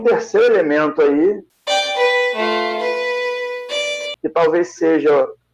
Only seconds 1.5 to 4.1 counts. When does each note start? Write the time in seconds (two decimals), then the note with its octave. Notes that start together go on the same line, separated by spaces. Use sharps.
1.67 D5 G5
1.97 B4
2.35 A3 F4
2.80 B4
3.69 D5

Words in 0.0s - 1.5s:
terceiro elemento aí,